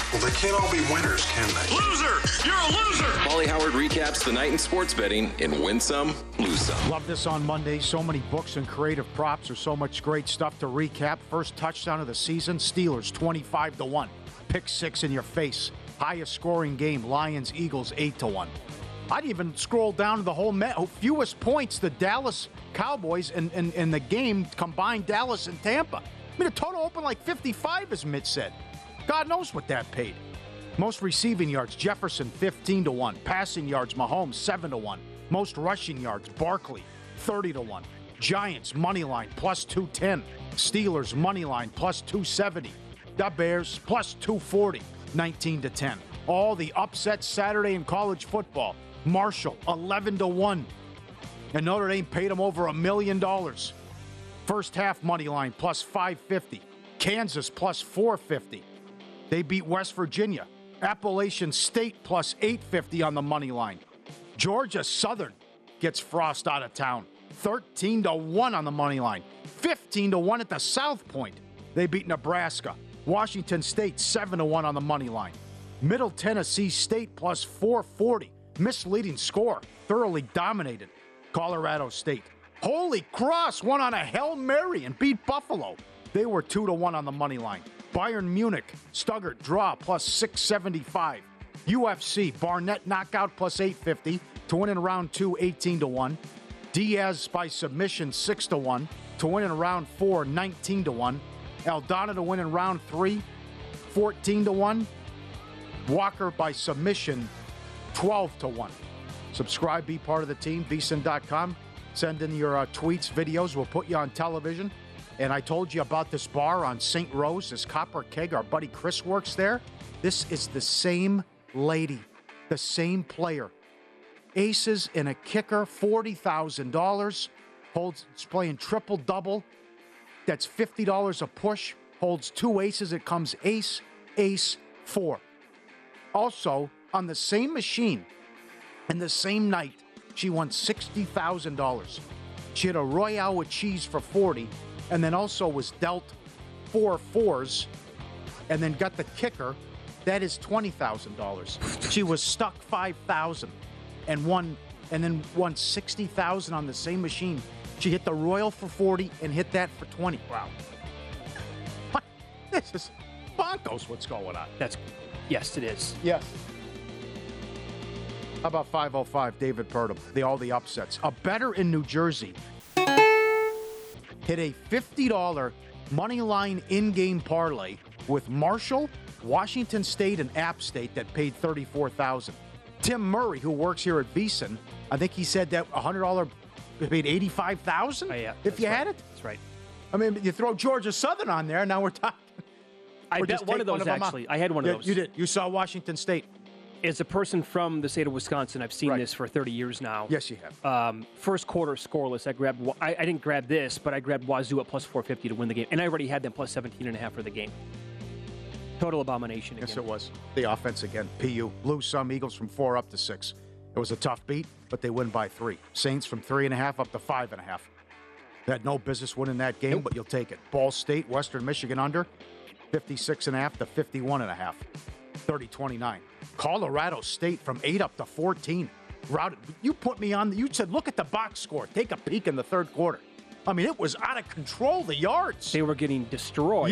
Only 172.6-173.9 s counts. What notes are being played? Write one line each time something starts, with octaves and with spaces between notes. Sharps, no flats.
F#4
C#4
A4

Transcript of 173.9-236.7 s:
hit a $50 money line in-game parlay with Marshall, Washington State, and App State that paid 34000 Tim Murray, who works here at VSIN, I think he said that $100 paid 85000 Oh, yeah, If you right. had it? That's right. I mean, you throw Georgia Southern on there, now we're talking. I bet one of those them out. actually. I had one of Yeah, those. You did. You saw Washington State. As a person from the state of Wisconsin, I've seen this for 30 years now. Yes, you have. Um, first quarter scoreless. I grabbed. I, I didn't grab this, but I grabbed Wazoo at plus 450 to win the game, and I already had them plus 17 and a half for the game. Total abomination. Again. Yes, it was. The offense again. PU lose some Eagles from four up to six. It was a tough beat, but they win by three. Saints from three and a half up to five and a half. They had no business winning that game, but you'll take it. Ball State, Western Michigan under 56 and a half to 51 and a half. 30 29. Colorado State from eight up to 14. Routed. You put me on, you said, look at the box score. Take a peek in the third quarter. I mean, it was out of control, the yards. They were getting destroyed.